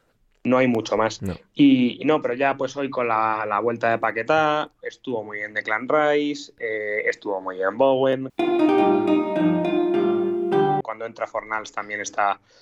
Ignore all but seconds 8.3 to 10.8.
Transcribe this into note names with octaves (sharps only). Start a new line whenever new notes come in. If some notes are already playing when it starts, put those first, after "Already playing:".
F4
D#4
G4
A2 G3 F4
D#4
G2 F3 D#4
F4
A2 G3 F4
D3 G3 G4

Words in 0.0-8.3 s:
no hay mucho más. Y, no, pero ya pues hoy con la, vuelta de Paquetá, estuvo muy bien Clan Rice, eh, estuvo muy bien Bowen.